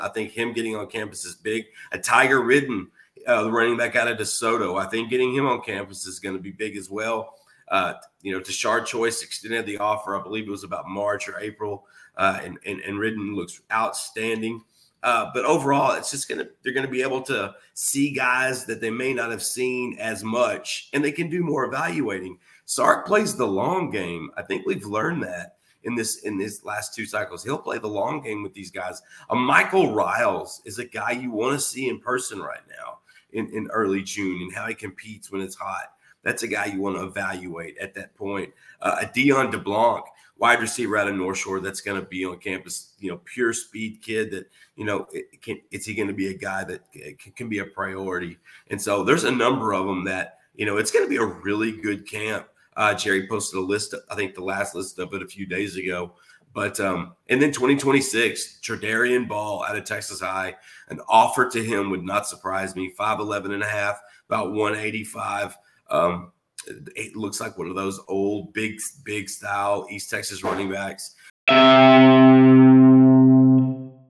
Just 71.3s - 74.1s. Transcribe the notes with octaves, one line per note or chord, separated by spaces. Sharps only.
C3 E5